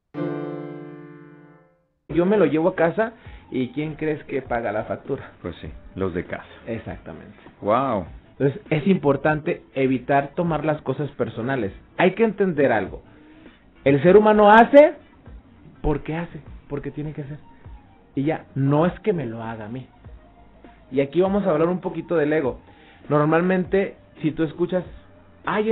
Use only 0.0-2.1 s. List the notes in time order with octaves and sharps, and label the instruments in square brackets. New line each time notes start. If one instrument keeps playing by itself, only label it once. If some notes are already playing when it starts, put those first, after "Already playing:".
[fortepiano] D3 E3 F3 D4 C5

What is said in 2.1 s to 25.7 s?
yo me lo llevo a casa y ¿quién crees que paga la factura? Pues sí, los de casa. Exactamente. Wow. Entonces es importante evitar tomar las cosas personales. Hay que entender algo. El ser humano hace porque hace, porque tiene que hacer. Y ya, no es que me lo haga a mí. Y aquí vamos a hablar un poquito del ego. Normalmente, si tú escuchas, ay,